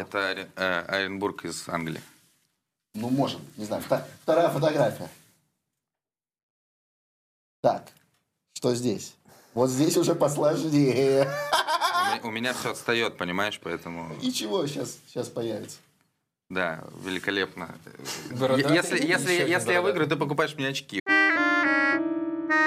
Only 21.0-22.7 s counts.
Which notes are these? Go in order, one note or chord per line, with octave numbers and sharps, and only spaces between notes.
D#4 G4
E4
D4 F4
C#4 D#4
E4
D#4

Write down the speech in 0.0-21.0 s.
Это э, Оренбург из Англии. Ну, может, не знаю. Вторая фотография. Так, что здесь? Вот здесь уже посложнее. У меня, у меня все отстает, понимаешь, поэтому... Ничего, сейчас, сейчас появится. Да, великолепно. Борода, если если, если я выиграю, ты покупаешь мне очки.